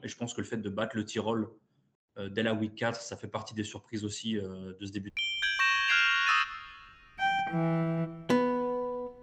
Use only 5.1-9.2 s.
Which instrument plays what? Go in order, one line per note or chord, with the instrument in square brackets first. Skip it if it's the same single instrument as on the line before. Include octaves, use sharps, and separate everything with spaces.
[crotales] D7 G7
G6 G#6 D7 F#7
C#6 G6 A#6 D7 E7
F6 F#6 G#6 C7 D7 F7
C#6 D#6 E6 A6 D#7
[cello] G5
E3
[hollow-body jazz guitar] B3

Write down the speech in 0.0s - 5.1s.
Et je pense que le fait de battre le Tyrol euh, dès la week 4, ça fait partie des surprises aussi euh, de ce début